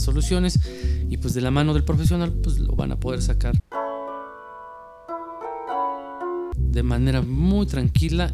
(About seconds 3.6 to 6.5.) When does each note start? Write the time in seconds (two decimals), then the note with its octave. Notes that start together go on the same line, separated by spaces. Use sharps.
3.72 A3 C#4 B4
4.07 D5
5.08 E4
5.41 A4 A#4 G5
5.67 C#4 F5 F#5 B5
6.20 F4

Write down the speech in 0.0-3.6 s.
soluciones y pues de la mano del profesional pues lo van a poder sacar